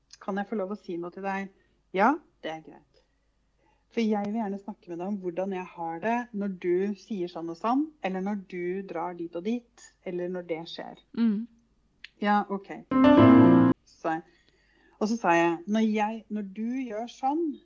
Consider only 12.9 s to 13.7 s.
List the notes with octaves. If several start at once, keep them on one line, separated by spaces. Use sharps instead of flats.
C4
D4
A#2 C4 E4
F3